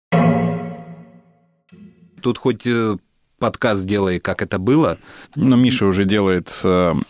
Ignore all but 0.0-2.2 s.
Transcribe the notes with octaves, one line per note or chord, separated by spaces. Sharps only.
A1 E2 A3 A#3 C#4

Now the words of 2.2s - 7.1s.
Тут хоть э, подкаст делай, как это было. Но Миша уже делает, э,